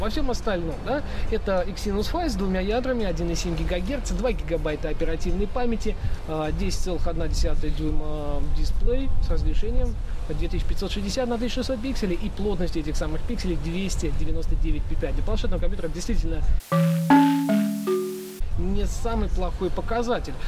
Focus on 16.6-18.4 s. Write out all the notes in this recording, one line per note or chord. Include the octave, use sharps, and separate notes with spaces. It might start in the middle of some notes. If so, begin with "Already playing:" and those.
E3
C#4
G#3
F#4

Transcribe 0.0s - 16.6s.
Во всем остальном, да, это Exynos 5 с двумя ядрами, 1,7 ГГц, 2 гигабайта оперативной памяти, а, 10,1 дюйма дисплей с разрешением 2560 на 1600 пикселей и плотность этих самых пикселей 200 99P5. Для планшетного компьютера действительно